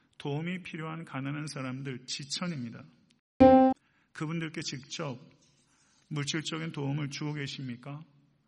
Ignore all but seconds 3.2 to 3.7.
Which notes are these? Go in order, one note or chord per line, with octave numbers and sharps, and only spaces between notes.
C4